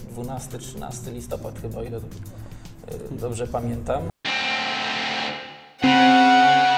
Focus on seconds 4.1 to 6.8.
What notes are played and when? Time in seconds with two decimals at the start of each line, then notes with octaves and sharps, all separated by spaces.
4.25 D2 C4
5.84 C#3 C4 F#5